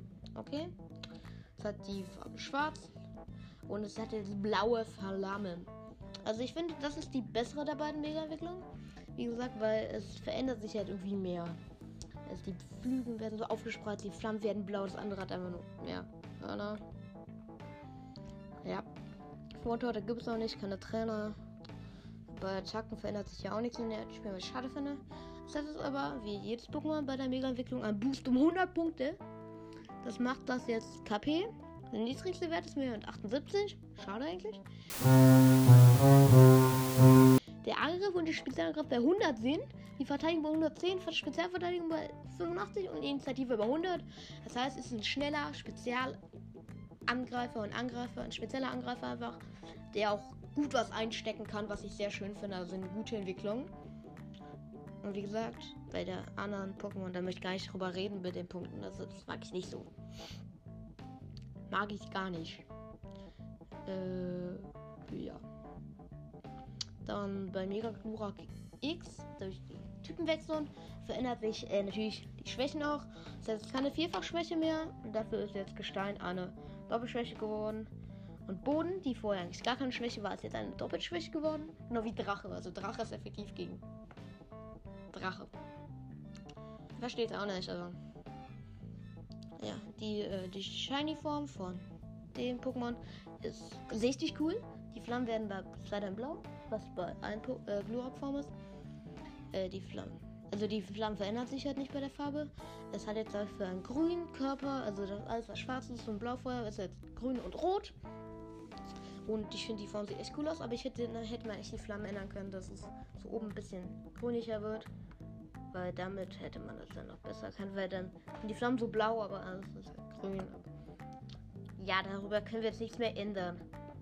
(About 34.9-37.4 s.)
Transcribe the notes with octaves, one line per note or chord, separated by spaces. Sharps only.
C3
B2
C#3
C3
C3